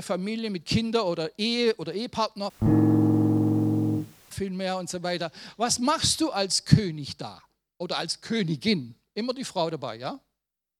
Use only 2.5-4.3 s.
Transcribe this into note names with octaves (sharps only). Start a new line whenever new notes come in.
A2 D#3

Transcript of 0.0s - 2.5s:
Familie mit Kindern oder Ehe oder Ehepartner